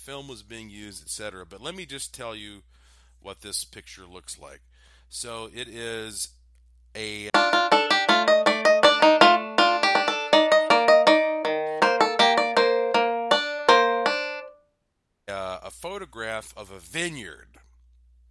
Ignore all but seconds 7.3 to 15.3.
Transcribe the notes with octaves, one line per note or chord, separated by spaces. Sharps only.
D4 F4
F4
D4 A4
G4
A3 F4
D#5
A3 D5
D#5
D4 D5
D#4
A3 F4
D4 F4
G4
D4
A4
D#4 D5
D#5
A#3 D5
D#5
D#4 D5
D#3
A#3 C5
A4
A#3 G4
D5
A#3 C5
A#3
D4 D5
A#3 C5
D4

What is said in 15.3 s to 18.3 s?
uh, a photograph of a vineyard,